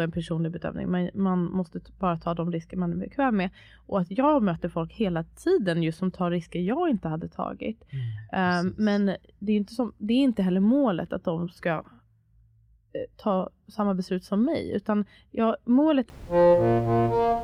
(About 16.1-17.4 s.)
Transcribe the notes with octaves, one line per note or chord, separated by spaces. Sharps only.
F3
A#2
A#2
A#3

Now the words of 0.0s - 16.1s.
en personlig bedömning. Man, man måste bara ta de risker man är bekväm med. Och att jag möter folk hela tiden just som tar risker jag inte hade tagit. Mm, Um, men det är, inte som, det är inte heller målet att de ska ta samma beslut som mig. Utan ja, målet